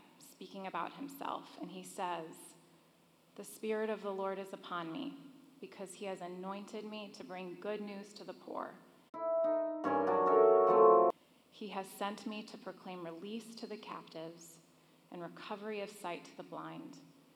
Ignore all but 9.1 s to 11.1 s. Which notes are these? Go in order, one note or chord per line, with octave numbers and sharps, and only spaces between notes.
E4
D#4
G2 C#4 A#4 G#5
F#3 D4
C#4 A4 A#4 E5
F3 F#3 A3 C4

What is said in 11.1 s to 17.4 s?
He has sent me to proclaim release to the captives and recovery of sight to the blind,